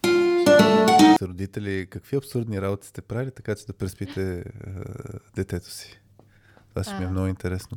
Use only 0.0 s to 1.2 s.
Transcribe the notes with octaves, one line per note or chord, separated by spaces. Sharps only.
F4
D4
A3
F#5
D#4